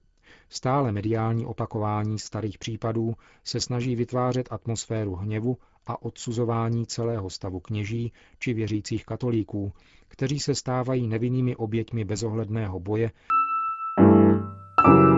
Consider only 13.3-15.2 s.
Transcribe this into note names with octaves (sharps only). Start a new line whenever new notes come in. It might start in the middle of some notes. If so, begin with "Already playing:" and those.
Already playing: E6
G2 E3 A3
E6
F#2 C#3 E3 G3 D6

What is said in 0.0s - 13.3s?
Stále mediální opakování starých případů se snaží vytvářet atmosféru hněvu a odsuzování celého stavu kněží či věřících katolíků, kteří se stávají nevinnými oběťmi bezohledného boje,